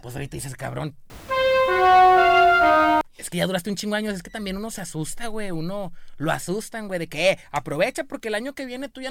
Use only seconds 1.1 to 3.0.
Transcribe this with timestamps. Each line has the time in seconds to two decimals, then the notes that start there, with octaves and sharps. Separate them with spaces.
1.29 C5
1.68 F#4
2.16 F5
2.60 D#4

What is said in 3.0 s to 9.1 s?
Es que ya duraste un chingo de años, es que también uno se asusta, güey, uno lo asustan, güey, de que eh, aprovecha porque el año que viene tú ya